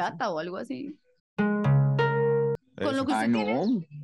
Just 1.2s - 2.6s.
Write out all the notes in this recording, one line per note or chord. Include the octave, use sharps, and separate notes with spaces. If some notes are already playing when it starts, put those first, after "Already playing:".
G#3
C#3
A#4